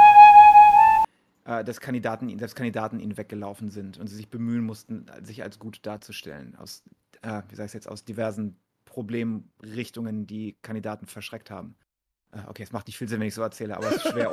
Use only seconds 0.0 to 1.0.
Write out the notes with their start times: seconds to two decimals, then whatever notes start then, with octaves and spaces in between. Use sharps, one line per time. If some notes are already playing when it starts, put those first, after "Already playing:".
Already playing: G#5
0.75 A5